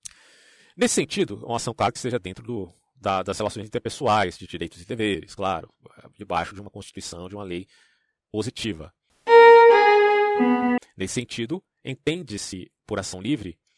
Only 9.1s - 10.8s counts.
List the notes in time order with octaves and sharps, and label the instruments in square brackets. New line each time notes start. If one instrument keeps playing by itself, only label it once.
[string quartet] A#4
G#4
B3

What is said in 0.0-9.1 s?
Nesse sentido, uma ação, claro, que seja dentro do, da, das relações interpessoais, de direitos e deveres, claro, debaixo de uma Constituição, de uma lei positiva.